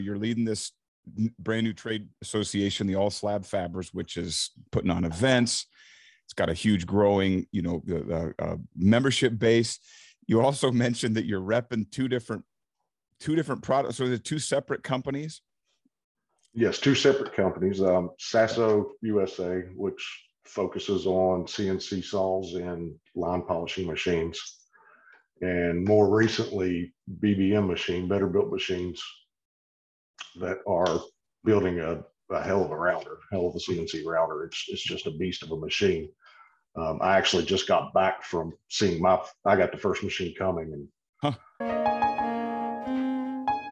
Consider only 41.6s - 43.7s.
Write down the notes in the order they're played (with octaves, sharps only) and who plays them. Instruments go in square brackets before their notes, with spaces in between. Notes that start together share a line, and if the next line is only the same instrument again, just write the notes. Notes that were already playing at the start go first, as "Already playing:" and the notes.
Already playing: [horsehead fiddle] A#3 [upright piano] C#5
[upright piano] D#5
G#5
G#5
[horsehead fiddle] A#3 [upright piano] G#5
[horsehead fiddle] C4
[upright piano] G#5